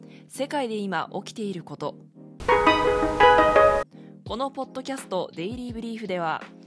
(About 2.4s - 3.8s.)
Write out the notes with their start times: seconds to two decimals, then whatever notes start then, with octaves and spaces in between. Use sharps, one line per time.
2.48 G#4 B4 A#5 C#6
2.67 D#4 B5 D#6
2.85 G#4 B4
3.02 D#4
3.20 G#4 B4 G#5 B5
3.38 D#4 D#5
3.56 G#4 C#5 D#5